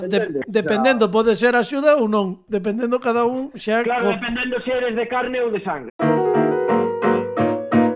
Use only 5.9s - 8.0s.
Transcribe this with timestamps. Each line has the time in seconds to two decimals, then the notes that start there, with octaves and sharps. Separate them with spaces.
5.99 D#3 A#3 E4 B4
6.08 A#4
6.17 F#4
6.25 G#4
6.33 D#3 A#3 E4 A#4
6.51 B4
6.68 G#2 F#3 A#3 A#4
7.02 G#2 F#3 A#3 B4
7.37 A#2 A#3 D#4 C#5
7.71 A#2 A#3 D#4 B4